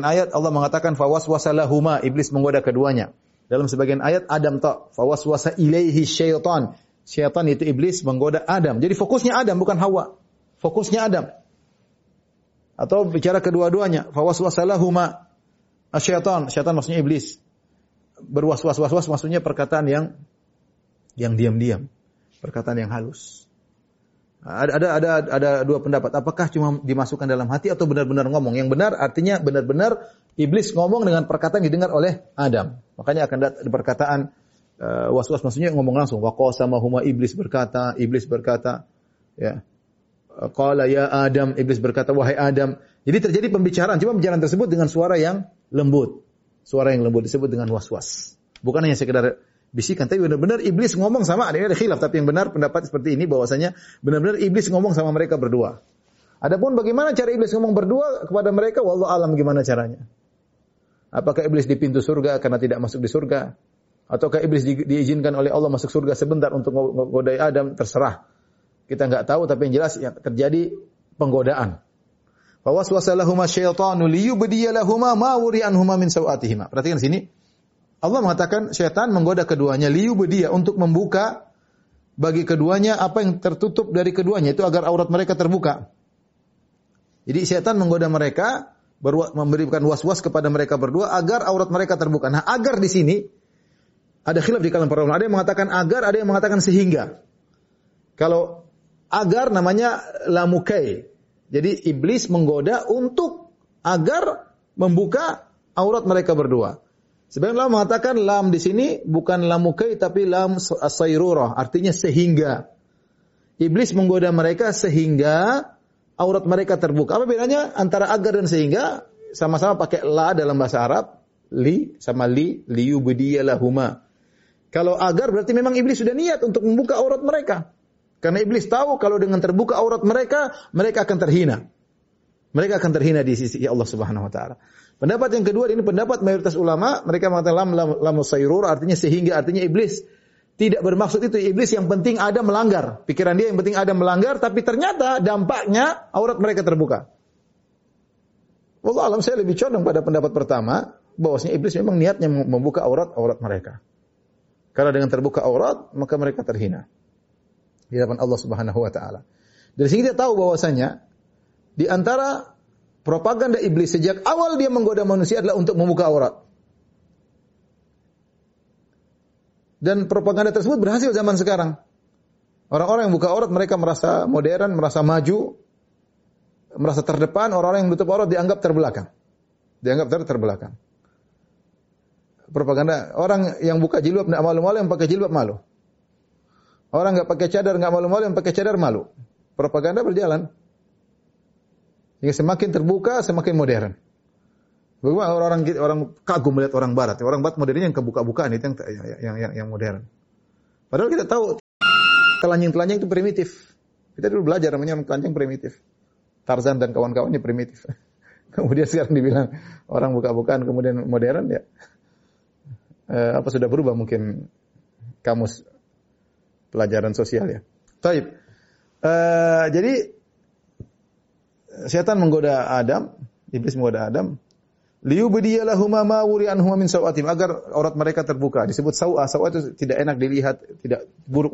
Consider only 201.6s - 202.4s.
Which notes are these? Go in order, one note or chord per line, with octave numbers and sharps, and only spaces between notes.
E6 F6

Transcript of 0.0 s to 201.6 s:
ayat Allah mengatakan fawaswasa lahuma, iblis menggoda keduanya. Dalam sebagian ayat Adam tak fawaswasa ilaihi syaitan. Syaitan itu iblis menggoda Adam. Jadi fokusnya Adam bukan Hawa. Fokusnya Adam. Atau bicara kedua-duanya, fawaswasa lahuma Syaitan, syaitan maksudnya iblis. Berwas-was-was-was maksudnya perkataan yang yang diam-diam, perkataan yang halus. Ada, ada ada ada dua pendapat. Apakah cuma dimasukkan dalam hati atau benar-benar ngomong? Yang benar artinya benar-benar iblis ngomong dengan perkataan yang didengar oleh Adam. Makanya akan ada perkataan uh, was-was maksudnya ngomong langsung. sama huma iblis berkata, iblis berkata, ya. Qala ya Adam, iblis berkata wahai Adam. Jadi terjadi pembicaraan, cuma pembicaraan tersebut dengan suara yang lembut. Suara yang lembut disebut dengan was-was. Bukan hanya sekedar bisikan, tapi benar-benar iblis ngomong sama, ini ada khilaf, tapi yang benar pendapat seperti ini bahwasanya benar-benar iblis ngomong sama mereka berdua. Adapun bagaimana cara iblis ngomong berdua kepada mereka, wallahu alam gimana caranya. Apakah iblis di pintu surga karena tidak masuk di surga? Ataukah iblis di, diizinkan oleh Allah masuk surga sebentar untuk menggodai Adam? Terserah. Kita nggak tahu, tapi yang jelas yang terjadi penggodaan. Fawaswasa syaitanu liyubdiya ma wuri'anhuma min sawatihima. Perhatikan sini. Allah mengatakan syaitan menggoda keduanya liyubdiya untuk membuka bagi keduanya apa yang tertutup dari keduanya itu agar aurat mereka terbuka. Jadi syaitan menggoda mereka memberikan was-was kepada mereka berdua agar aurat mereka terbuka. Nah, agar di sini ada khilaf di kalangan para ulama. Ada yang mengatakan agar, ada yang mengatakan sehingga. Kalau agar namanya lamukai. Jadi iblis menggoda untuk agar membuka aurat mereka berdua. Sebagian ulama mengatakan lam di sini bukan lamukai tapi lam asairurah, artinya sehingga. Iblis menggoda mereka sehingga aurat mereka terbuka. Apa bedanya antara agar dan sehingga? Sama-sama pakai la dalam bahasa Arab, li sama li liyubdiyalahuma. Kalau agar berarti memang iblis sudah niat untuk membuka aurat mereka. Karena iblis tahu kalau dengan terbuka aurat mereka, mereka akan terhina. Mereka akan terhina di sisi Allah Subhanahu wa taala. Pendapat yang kedua ini pendapat mayoritas ulama, mereka mengatakan lam lam, lam artinya sehingga artinya iblis tidak bermaksud itu iblis yang penting ada melanggar. Pikiran dia yang penting ada melanggar tapi ternyata dampaknya aurat mereka terbuka. Wallah alam saya lebih condong pada pendapat pertama bahwasanya iblis memang niatnya membuka aurat-aurat mereka. Karena dengan terbuka aurat, maka mereka terhina. Di hadapan Allah Subhanahu wa taala. Dari sini dia tahu bahwasanya di antara propaganda iblis sejak awal dia menggoda manusia adalah untuk membuka aurat. Dan propaganda tersebut berhasil zaman sekarang. Orang-orang yang buka aurat mereka merasa modern, merasa maju, merasa terdepan, orang-orang yang tutup aurat dianggap terbelakang. Dianggap ter terbelakang propaganda orang yang buka jilbab tidak malu-malu yang pakai jilbab malu. Orang nggak pakai cadar nggak malu-malu yang pakai cadar malu. Propaganda berjalan. Hingga semakin terbuka semakin modern. Bagaimana orang orang orang kagum melihat orang barat. Orang barat modernnya yang kebuka-bukaan itu yang, yang yang yang modern. Padahal kita tahu